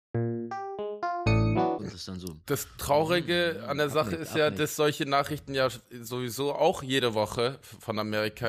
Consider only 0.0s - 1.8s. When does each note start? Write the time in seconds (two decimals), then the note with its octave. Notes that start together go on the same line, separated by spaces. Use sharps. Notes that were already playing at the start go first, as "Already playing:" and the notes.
0.15 A#2
0.51 G4
0.79 G#3
1.03 F4
1.26 A1 A2 D4 D#6 C#7
1.56 E3 F#3 B3 D4 F#4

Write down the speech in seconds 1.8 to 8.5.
und ist dann so. Das Traurige an der Sache nicht, ist ja, abnickt. dass solche Nachrichten ja sowieso auch jede Woche von Amerika